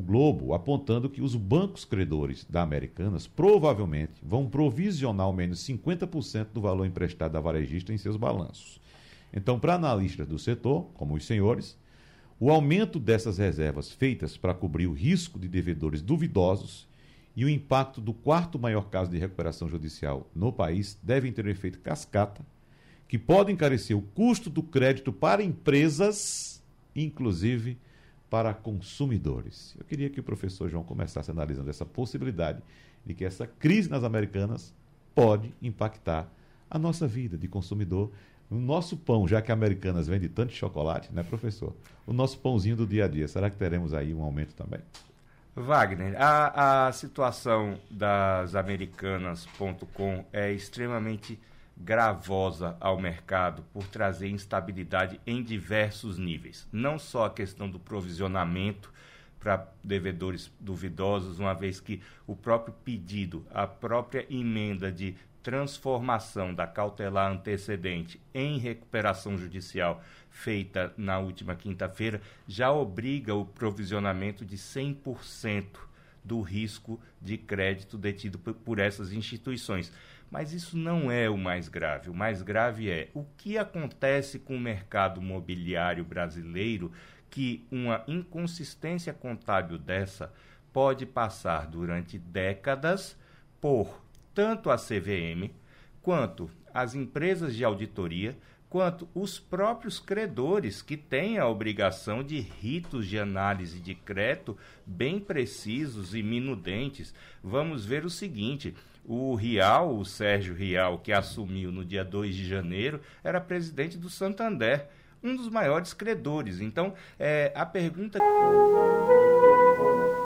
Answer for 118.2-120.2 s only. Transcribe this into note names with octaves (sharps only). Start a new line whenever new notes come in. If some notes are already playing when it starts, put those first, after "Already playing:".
Already playing: G#4
F#2 C#3 F#3 B3
F#2 F3 G#3 A#4
A#2 F3 B3 B4
F2 D#3 G#3 B3 B4
F2 C#3 G#3 B3 B4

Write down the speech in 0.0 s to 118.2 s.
Globo, apontando que os bancos credores da Americanas provavelmente vão provisionar ao menos 50% do valor emprestado à varejista em seus balanços. Então, para analistas do setor, como os senhores, o aumento dessas reservas feitas para cobrir o risco de devedores duvidosos e o impacto do quarto maior caso de recuperação judicial no país devem ter um efeito cascata que pode encarecer o custo do crédito para empresas, inclusive para consumidores. Eu queria que o professor João começasse analisando essa possibilidade de que essa crise nas Americanas pode impactar a nossa vida de consumidor, o nosso pão, já que a Americanas vende tanto chocolate, né, professor? O nosso pãozinho do dia a dia, será que teremos aí um aumento também? Wagner, a, a situação das Americanas.com é extremamente gravosa ao mercado por trazer instabilidade em diversos níveis. Não só a questão do provisionamento para devedores duvidosos, uma vez que o próprio pedido, a própria emenda de transformação da cautelar antecedente em recuperação judicial feita na última quinta-feira já obriga o provisionamento de 100% do risco de crédito detido por essas instituições. Mas isso não é o mais grave. O mais grave é o que acontece com o mercado mobiliário brasileiro que uma inconsistência contábil dessa pode passar durante décadas por tanto a CVM quanto as empresas de auditoria quanto os próprios credores, que têm a obrigação de ritos de análise de crédito bem precisos e minudentes. Vamos ver o seguinte: o Rial, o Sérgio Rial, que assumiu no dia 2 de janeiro, era presidente do Santander. Um dos maiores credores. Então, é, a pergunta